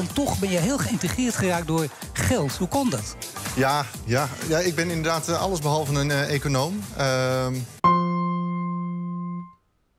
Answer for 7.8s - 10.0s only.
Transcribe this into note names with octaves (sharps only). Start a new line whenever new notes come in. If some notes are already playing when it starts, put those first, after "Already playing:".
F3 C6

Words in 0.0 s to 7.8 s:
En toch ben je heel geïntegreerd geraakt door geld. Hoe kon dat? Ja, ja, ja ik ben inderdaad uh, allesbehalve een uh, econoom. Uh,